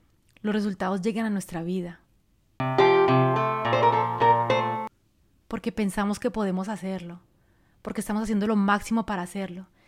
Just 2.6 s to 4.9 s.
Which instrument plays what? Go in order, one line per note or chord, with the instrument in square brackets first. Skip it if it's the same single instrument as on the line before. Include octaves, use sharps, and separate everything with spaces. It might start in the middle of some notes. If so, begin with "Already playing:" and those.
Already playing: [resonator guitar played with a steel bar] C3
F3 G4
C3
A3
A#2
C5
A#4
F3 A4
A#2 A#4
A3 C5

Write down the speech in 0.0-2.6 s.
los resultados llegan a nuestra vida.